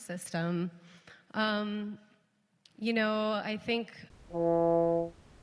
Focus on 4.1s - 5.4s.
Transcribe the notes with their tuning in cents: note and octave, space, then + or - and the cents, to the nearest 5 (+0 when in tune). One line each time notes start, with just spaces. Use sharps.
E3 +35